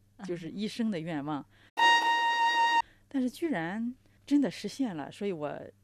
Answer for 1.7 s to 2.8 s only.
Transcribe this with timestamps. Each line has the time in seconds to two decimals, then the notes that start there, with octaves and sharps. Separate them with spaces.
1.79 A#5
2.07 A#5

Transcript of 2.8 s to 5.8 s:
但是居然真的实现了，所以我。